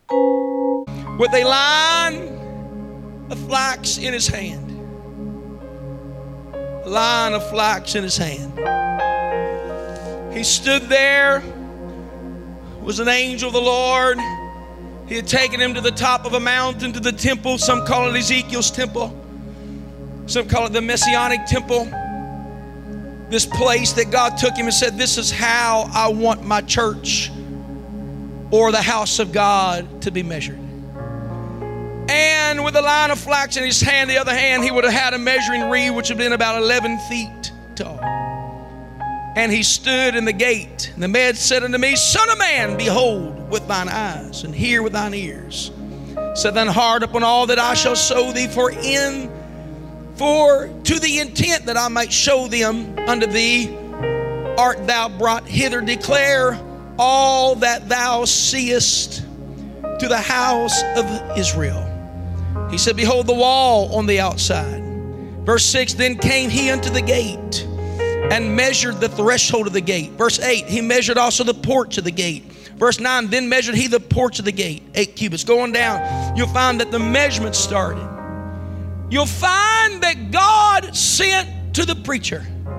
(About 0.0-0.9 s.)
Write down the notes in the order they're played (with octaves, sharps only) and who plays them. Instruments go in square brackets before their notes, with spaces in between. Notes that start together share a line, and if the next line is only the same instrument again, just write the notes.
[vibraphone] C#4 B4 C5 G#5 A#5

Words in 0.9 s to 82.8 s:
with a line of flax in his hand. A line of flax in his hand. He stood there, was an angel of the Lord. He had taken him to the top of a mountain to the temple. Some call it Ezekiel's temple. Some call it the Messianic temple. This place that God took him and said, This is how I want my church or the house of God to be measured. And with a line of flax in his hand, the other hand, he would have had a measuring reed which would have been about 11 feet tall. And he stood in the gate. And the man said unto me, Son of man, behold with thine eyes, and hear with thine ears. Set thine heart upon all that I shall show thee, for in for to the intent that I might show them unto thee, art thou brought hither, declare all that thou seest to the house of Israel. He said, Behold the wall on the outside. Verse 6 Then came he unto the gate and measured the threshold of the gate. Verse 8 He measured also the porch of the gate. Verse 9 Then measured he the porch of the gate, eight cubits. Going down, you'll find that the measurement started you'll find that God sent to the preacher